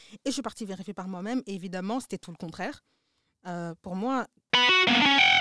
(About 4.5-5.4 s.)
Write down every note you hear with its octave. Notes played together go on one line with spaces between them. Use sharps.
B3 B5
F#4
A#3 B3
C#4 D4
F#5 G5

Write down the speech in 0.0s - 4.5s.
Et je suis partie vérifier par moi-même. Et évidemment, c'était tout le contraire. Euh, pour moi,